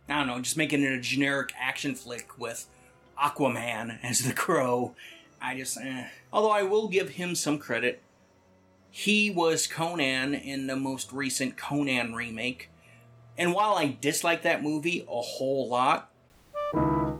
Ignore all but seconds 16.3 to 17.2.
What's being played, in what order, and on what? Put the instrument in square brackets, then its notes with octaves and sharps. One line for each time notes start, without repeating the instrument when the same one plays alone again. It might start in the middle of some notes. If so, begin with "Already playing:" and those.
[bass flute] D5
[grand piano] C#2 D#3 [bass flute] E4